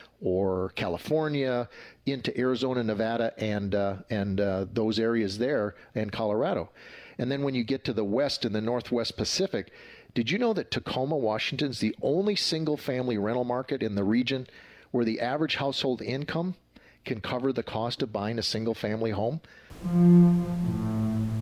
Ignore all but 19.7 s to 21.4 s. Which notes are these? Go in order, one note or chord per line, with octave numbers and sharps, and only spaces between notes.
F3
A2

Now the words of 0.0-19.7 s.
or California into Arizona, Nevada, and uh, and uh, those areas there, and Colorado. And then when you get to the west and the Northwest Pacific, did you know that Tacoma, Washington is the only single family rental market in the region where the average household income can cover the cost of buying a single family home?